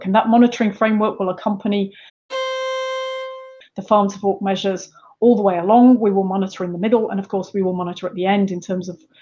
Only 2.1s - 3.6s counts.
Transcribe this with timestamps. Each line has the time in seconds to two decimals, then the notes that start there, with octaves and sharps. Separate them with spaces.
2.30 C5